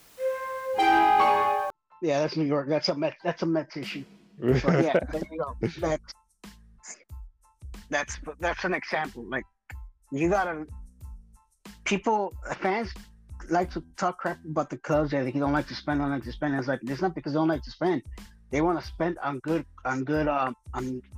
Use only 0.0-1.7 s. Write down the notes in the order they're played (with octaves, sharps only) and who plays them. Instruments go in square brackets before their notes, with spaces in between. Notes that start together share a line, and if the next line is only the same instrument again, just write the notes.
[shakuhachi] C5
[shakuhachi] E4 [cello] G#4 [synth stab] G5
[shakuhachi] D5 [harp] C#6